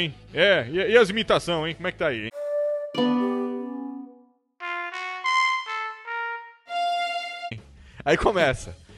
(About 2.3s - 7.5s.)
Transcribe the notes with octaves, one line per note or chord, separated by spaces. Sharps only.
D5
B3 D4 D5
G4
C#4
F4
F#4
C6
A4
A#4
F5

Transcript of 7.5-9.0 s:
hein? Aí começa.